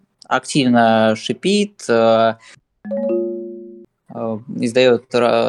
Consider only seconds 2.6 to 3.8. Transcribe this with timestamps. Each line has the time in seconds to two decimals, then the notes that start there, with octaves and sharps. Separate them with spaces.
2.85 G#3
2.91 C#5
2.97 A#3
3.03 C#5
3.09 F4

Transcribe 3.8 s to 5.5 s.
э, издает